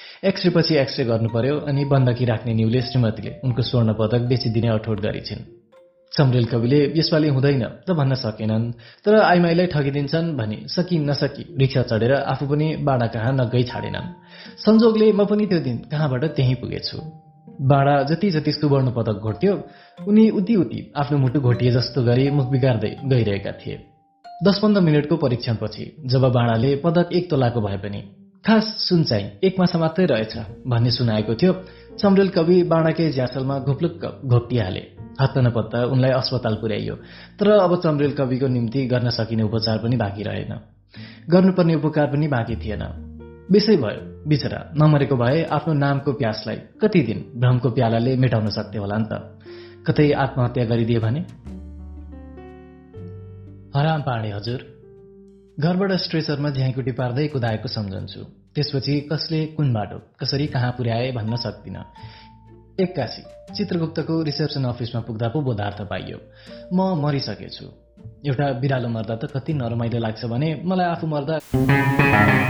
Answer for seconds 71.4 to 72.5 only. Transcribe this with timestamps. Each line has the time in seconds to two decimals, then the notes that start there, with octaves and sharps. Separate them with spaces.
71.54 C3
71.69 C#3
71.99 C#3
72.12 G#2
72.28 C3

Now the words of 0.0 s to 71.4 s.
एक्सरे पछि एक्सरे गर्नु पर्यो अनि बन्दकी राख्ने न्युले श्रीमतीले उनको स्वर्ण पदक बेचिदिने अठोट गरिछिन्। चम्रेल कविले यसपालि हुँदैन त भन्न सकेनन् तर आइमाईलाई ठगिदिन्छन् भनी सकि नसकी रिक्सा चढेर आफू पनि बाडा कहाँ नगई छाडेनन्। संजोगले म पनि त्यो दिन कहाँबाट त्यहीँ पुगेछु। बाडा जति जति सुवर्ण पदक घोट्यो उनी उति उति आफ्नो मुटु घोटिए जस्तो गरी मुख बिगार्दै गइरहेका थिए। दस पन्ध्र मिनटको परीक्षणपछि जब बाँडाले पदक एक तोलाको भए पनि खास सुन चाहिँ एक माछा मात्रै रहेछ भन्ने सुनाएको थियो चम्रेल कवि बाँडाकै ज्यासलमा घुप्लुक्क घोप्टिहाले। हत्त नपत्ता उनलाई अस्पताल पुर्याइयो तर अब चम्रेल कविको निम्ति गर्न सकिने उपचार पनि बाँकी रहेन। गर्नुपर्ने उपकार पनि बाँकी थिएन। बेसै भयो बिचरा नमरेको भए आफ्नो नामको प्यासलाई कति दिन भ्रमको प्यालाले मेटाउन सक्थे होला नि त। कतै आत्महत्या गरिदिए भने? हराम पाणे हजुर। घरबाट स्ट्रेचरमा झ्याइकुटी पार्दै कुदाएको सम्झन्छु। त्यसपछि कसले कुन बाटो कसरी कहाँ पुर्याए भन्न सक्दिन। एक्कासी चित्रगुप्तको रिसेप्सन अफिसमा पुग्दा पो बोधार्थ पाइयो। म मरिसकेछु। एउटा बिरालो मर्दा त कति नरमाइलो लाग्छ भने मलाई आफू मर्दा